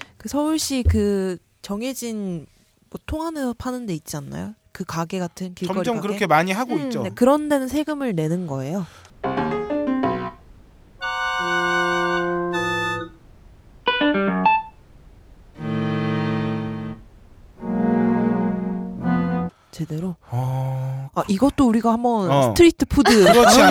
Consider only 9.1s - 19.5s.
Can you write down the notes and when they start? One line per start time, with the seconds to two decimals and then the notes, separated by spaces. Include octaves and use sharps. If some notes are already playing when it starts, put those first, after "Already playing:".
9.24 C2
9.37 D#2
9.51 G#4
9.70 D4
9.87 C4
10.03 B1
11.02 C5 F#5 A#5 D6 F#6
11.40 F3
12.53 A2 B4 A5 D#6
13.88 B4
14.01 D4
14.14 G3
14.27 F#2
14.46 A5
15.58 A2 D#3
17.57 B1 F#3 G#3 A#3
18.98 F1 F3 B3